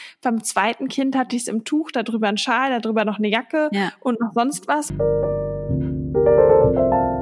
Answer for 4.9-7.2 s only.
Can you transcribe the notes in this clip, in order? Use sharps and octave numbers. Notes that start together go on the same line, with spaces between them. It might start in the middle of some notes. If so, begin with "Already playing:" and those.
Already playing: G1 G2 F3
A#4 D5
A#4 D5
D2 C3 F3
G4 A#4
A#4 D5
A4 C5
A4 C5
C2 C3 F3 A#4 D5
C5 E5
F5 A5